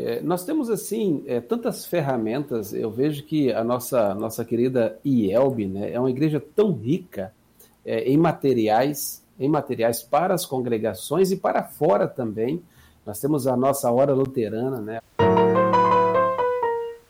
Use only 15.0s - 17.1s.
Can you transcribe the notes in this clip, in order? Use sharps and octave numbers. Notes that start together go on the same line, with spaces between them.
A2 F#3 A#4 A#5
A#4 A#5
C5 C6
B4 B5
C6
B4 B5
C5 C6
B4 B5
A#4 A#5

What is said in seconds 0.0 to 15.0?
É, nós temos, assim, é, tantas ferramentas. Eu vejo que a nossa, nossa querida IELB né, é uma igreja tão rica é, em materiais, em materiais para as congregações e para fora também. Nós temos a nossa Hora Luterana, né?